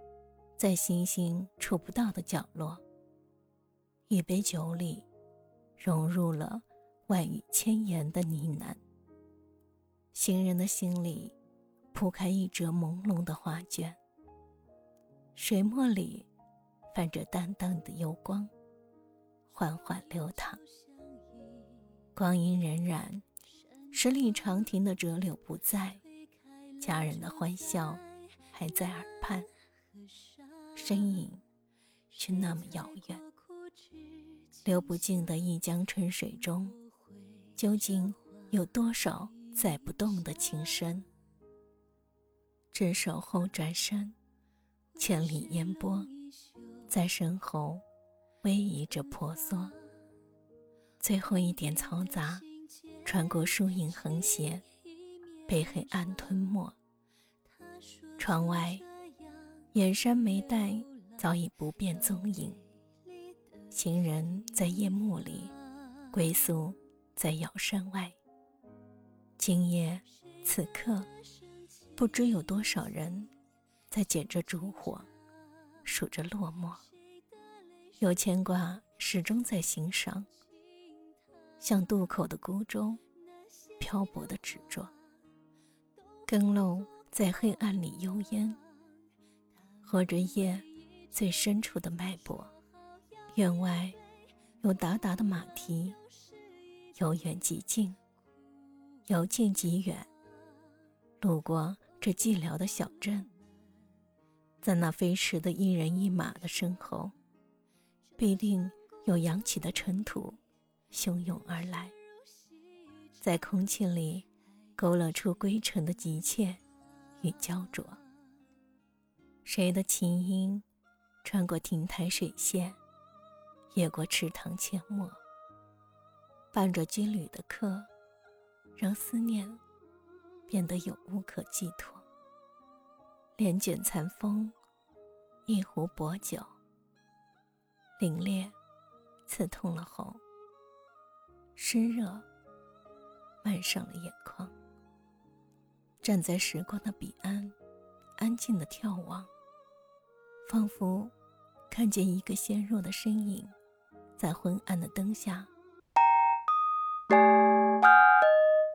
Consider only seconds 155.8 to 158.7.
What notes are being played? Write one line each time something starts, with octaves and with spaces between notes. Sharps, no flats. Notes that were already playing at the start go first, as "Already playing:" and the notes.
G5 A#5
D#6
A3 G4 D5 G#5
F#5 G#5 D#6 F6 G6
D#5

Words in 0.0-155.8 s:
在星星触不到的角落，一杯酒里，融入了万语千言的呢喃。行人的心里，铺开一折朦胧的画卷，水墨里。泛着淡淡的幽光，缓缓流淌。光阴荏苒，十里长亭的折柳不在，家人的欢笑还在耳畔，身影却那么遥远。流不尽的一江春水中，究竟有多少载不动的情深？只守候转身，千里烟波在身后逶迤着婆娑。最后一点嘈杂，穿过树影横斜，被黑暗吞没。窗外，远山眉黛早已不辨踪影。行人在夜幕里，归宿在瑶山外。今夜此刻，不知有多少人在捡着烛火，数着落寞。有牵挂，始终在心上，像渡口的孤舟，漂泊的执着。更漏在黑暗里幽烟，和着夜最深处的脉搏。院外有达达的马蹄，由远及近，由近及远。路过这寂寥的小镇，在那飞驰的一人一马的身后，必定有扬起的尘土汹涌而来，在空气里勾勒出归程的急切与焦灼。谁的琴音穿过亭台水榭？越过池塘阡陌，伴着军旅的客，让思念变得有无可寄托。帘卷残风，一壶薄酒，凛冽刺痛了喉，湿热漫上了眼眶。站在时光的彼岸，安静的眺望，仿佛看见一个纤弱的身影。在昏暗的灯下，